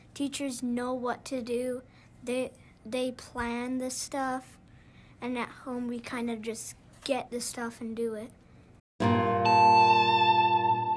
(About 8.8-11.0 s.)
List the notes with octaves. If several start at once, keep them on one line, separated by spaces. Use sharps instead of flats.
G2 A#2 A#3
A5